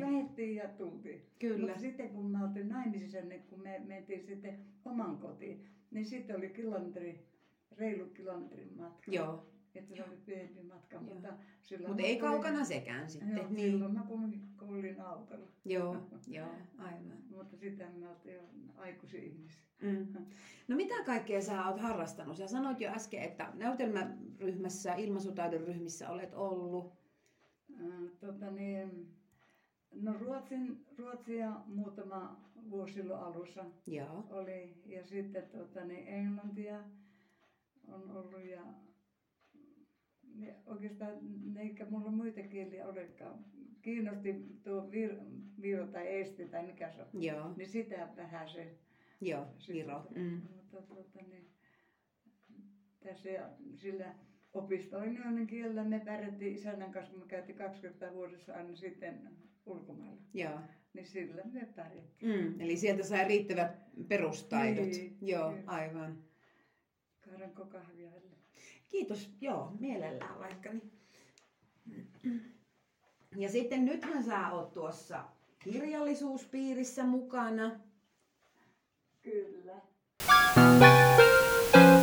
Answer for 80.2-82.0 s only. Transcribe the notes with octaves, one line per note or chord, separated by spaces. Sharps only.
F#5 D6 F6 G#6
B2 E3 B3 F6
C3 B4 G5 G#5 C#6 A6
A#4 C5 F6
F3 C#4 B4 C5 G#5